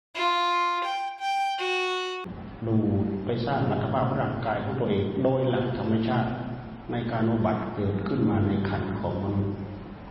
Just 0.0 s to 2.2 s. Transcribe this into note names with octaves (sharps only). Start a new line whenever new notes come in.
F4
G5
G5
F#4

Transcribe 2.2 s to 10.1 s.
ดูไปสร้างอัตภาพร่างกายของตัวเอง โดยหลักธรรมชาติในการอุบัติเกิดขึ้นมาในขันของมนุษย์